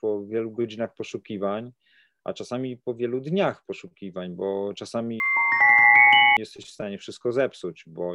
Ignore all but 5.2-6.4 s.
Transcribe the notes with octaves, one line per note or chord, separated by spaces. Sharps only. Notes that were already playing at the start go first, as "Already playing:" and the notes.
Already playing: C#6 C7
A#5
A#6
G#5 B6
C7
B6
G#5
C#7
G#5
F#7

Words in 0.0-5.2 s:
po wielu godzinach poszukiwań, a czasami po wielu dniach poszukiwań, bo czasami